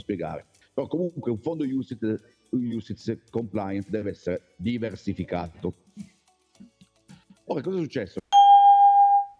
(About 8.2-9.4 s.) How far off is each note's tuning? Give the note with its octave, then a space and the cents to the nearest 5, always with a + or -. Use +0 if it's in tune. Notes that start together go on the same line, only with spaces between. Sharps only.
G5 +45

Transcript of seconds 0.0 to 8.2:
spiegare. Però comunque un fondo USIT, USIT compliant deve essere diversificato. Ora cosa è successo?